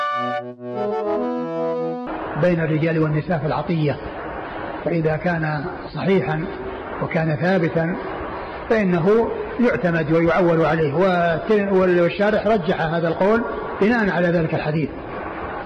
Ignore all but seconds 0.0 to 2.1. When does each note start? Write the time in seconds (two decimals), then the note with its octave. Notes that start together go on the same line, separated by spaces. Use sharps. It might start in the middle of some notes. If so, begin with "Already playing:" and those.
Already playing: D5 F#5
0.13 B2
0.33 B2
0.54 B2
0.74 G#3 F#4 A4
0.89 G#3 F#4 A4
1.04 E4 G#4
1.15 B3 E4
1.35 E3
1.55 B3
1.75 E3